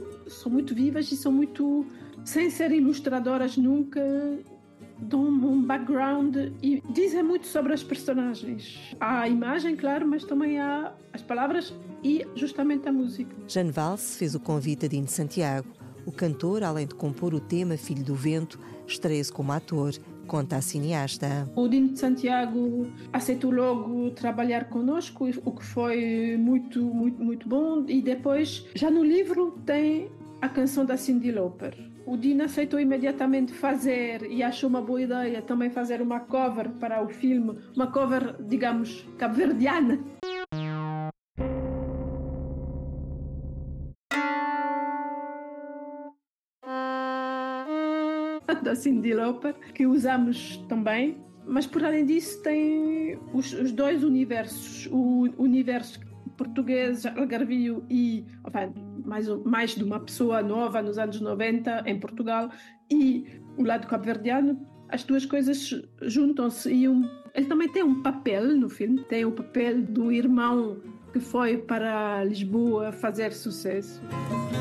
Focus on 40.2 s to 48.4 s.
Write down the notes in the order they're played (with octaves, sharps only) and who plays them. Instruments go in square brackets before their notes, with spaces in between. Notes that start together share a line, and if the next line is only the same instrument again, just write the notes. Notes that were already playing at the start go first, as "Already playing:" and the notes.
[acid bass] F#4
D#3
[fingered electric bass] D#1 C#2 C4
[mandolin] C#4 D4
[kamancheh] C4
D#4